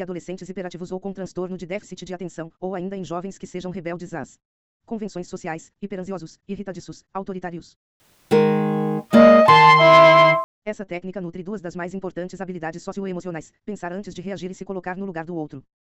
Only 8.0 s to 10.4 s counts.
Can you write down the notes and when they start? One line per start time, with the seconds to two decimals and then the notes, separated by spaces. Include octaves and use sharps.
8.31 D#3 G#3 A#4
9.13 G#3 A#3 D5 D#5
9.48 D#3 A5 C6
9.80 E4